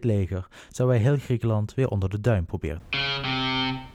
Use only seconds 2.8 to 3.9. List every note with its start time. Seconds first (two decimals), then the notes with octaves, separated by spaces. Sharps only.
2.94 C#3
3.25 C3